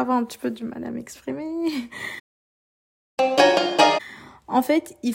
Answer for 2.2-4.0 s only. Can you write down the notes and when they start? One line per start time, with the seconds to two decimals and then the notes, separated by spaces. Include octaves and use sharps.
3.19 C4
3.38 F4 F#4 C#5 G#5 A#5
3.57 F4
3.79 G#4 A#4 D5 D#5 F5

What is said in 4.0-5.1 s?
en fait, il